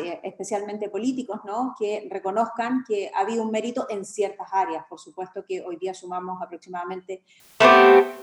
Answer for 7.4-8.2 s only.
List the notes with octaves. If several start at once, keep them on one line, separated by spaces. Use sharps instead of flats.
A3 B3 C4 G4